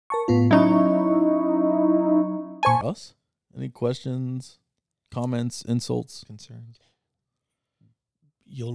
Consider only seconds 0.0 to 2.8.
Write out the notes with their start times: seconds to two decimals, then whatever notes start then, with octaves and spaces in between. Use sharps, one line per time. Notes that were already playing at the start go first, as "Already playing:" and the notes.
0.10 A#4 A5 C#6
0.28 A2 B3 F4
0.51 F#3 C#4 D#4 E4 C#6
2.63 A#2 C5 G#5 A5 C#6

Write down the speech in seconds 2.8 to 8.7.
us? Any questions, comments, insults? Concerns. You'll